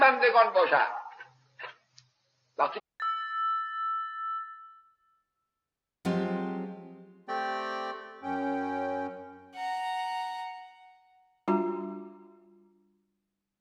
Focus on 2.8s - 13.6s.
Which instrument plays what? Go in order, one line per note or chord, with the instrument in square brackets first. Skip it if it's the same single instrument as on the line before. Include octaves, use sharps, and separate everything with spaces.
[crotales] E6 A6
[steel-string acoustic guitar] F3 F#3 G#3 C4 F4 G4
[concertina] A3 C4 G4 D5 G5
[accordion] F#2 C#4 G5
[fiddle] F#5 A#5
[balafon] G3 D4 F4 F#4 A#5